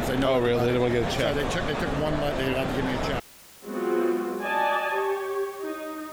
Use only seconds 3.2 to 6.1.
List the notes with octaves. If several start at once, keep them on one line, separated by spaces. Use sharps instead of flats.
F#3 G#3 B3 C4 F4 F#4
F#4 D5 D#5 G#5 A5
G4 C#5
D#4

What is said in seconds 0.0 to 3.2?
'cause They know Oh, really? They didn't want to get a So check. they took they took one letter. They didn't have to give me a check.